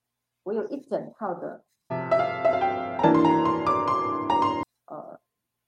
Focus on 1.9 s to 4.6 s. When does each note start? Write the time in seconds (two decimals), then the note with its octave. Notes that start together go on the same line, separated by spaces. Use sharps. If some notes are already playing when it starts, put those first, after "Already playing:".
Already playing: C3 F3 E5
2.11 E5
2.19 F5
2.45 E5
2.53 F5
2.61 G5
2.99 A#5
3.03 E3 A#3 D4 A5
3.14 C6
3.25 A#5
3.45 C6
3.67 D6
3.88 C6
4.30 A#5
4.42 C6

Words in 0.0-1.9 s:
我有一整套的。